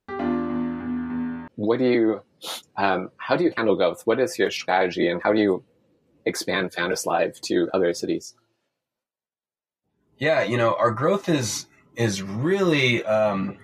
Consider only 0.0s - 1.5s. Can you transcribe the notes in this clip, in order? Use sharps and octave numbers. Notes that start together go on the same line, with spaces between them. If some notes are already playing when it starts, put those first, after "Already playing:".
G4
E2 D4 F4
E2
E2
E2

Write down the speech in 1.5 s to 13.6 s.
what do you um, how do you handle growth? What is your strategy, and how do you expand Founders Live to other cities? Yeah, you know, our growth is is really, um,